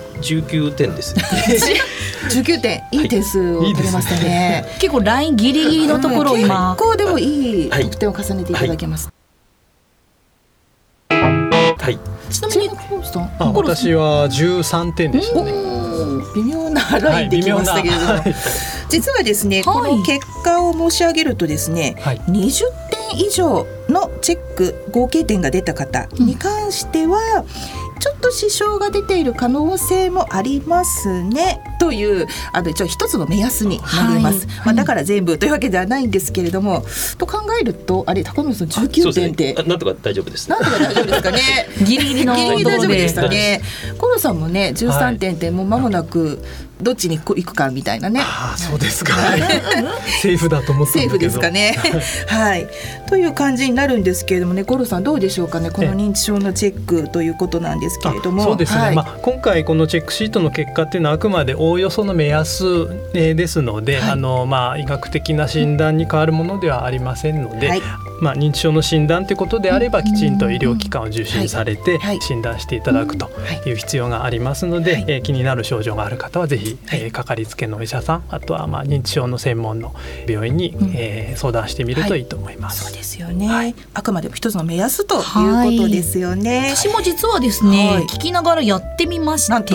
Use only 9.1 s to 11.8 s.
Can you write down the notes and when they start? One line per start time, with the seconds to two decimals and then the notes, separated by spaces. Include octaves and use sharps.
11.11 D#3 E4 G#4 E5
11.22 G2 C3 D#3
11.52 E3 A3 D#4 B4 G#5